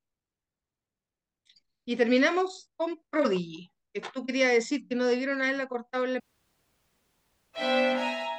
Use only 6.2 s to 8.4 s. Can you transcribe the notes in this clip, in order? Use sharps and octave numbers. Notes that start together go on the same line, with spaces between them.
B3 D4 C5 E5 G5
E5 G#5 A#5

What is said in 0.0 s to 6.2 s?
Y terminamos con Prodigy, que tú querías decir que no debieron haberla cortado en la